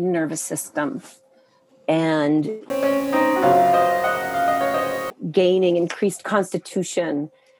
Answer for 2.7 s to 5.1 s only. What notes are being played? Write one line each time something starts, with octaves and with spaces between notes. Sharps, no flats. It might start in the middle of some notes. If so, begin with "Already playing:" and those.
Already playing: C4 C#4
C#4
C4 D#4
F#4
F#2 C#3 F#3 C#4 F4
C5 D#5
D#5 F#5
F5
D#5
C#5
C5 D#5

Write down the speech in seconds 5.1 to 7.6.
gaining increased constitution